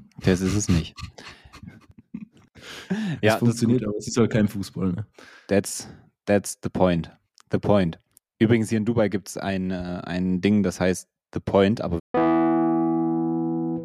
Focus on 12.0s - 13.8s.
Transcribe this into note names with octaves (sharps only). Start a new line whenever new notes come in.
E3 B3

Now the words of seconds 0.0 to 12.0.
Das ist es nicht. Es ja, das funktioniert, aber es ist halt kein Fußball. Ne? That's, that's the point. The point. Übrigens, hier in Dubai gibt es ein, äh, ein Ding, das heißt The Point, aber